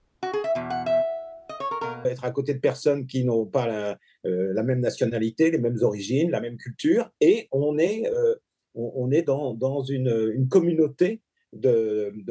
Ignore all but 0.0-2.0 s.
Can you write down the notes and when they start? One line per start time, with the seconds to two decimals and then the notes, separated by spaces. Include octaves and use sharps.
0.23 F#4
0.33 G#4
0.44 E5
0.55 E2 B2
0.70 F#5
0.86 E5
1.49 D#5
1.60 C#5
1.71 A#4
1.81 B2 A#3 A#4